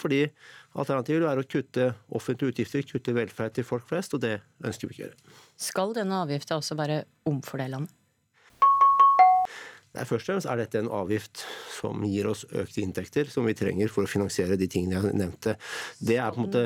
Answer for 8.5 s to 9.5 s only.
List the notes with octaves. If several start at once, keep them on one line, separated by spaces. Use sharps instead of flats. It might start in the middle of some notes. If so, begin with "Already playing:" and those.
C#6
C#6
C#6
F#5